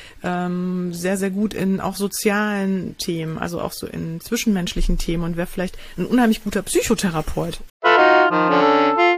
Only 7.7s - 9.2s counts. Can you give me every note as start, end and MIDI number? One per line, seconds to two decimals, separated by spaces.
7.85 8.28 65
7.85 7.97 69
7.85 7.97 71
7.85 7.97 76
7.98 8.24 63
7.98 8.24 66
8.31 8.45 51
8.31 8.62 53
8.49 8.90 50
8.49 8.90 61
8.62 9.09 69
8.98 9.12 65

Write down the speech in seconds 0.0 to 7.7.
ähm, sehr, sehr gut in auch sozialen Themen, also auch so in zwischenmenschlichen Themen und wäre vielleicht ein unheimlich guter Psychotherapeut.